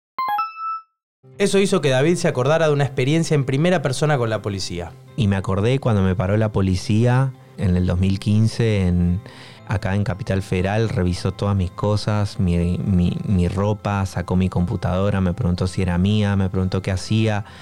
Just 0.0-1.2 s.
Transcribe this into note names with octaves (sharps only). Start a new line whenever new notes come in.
C6
G#5
E6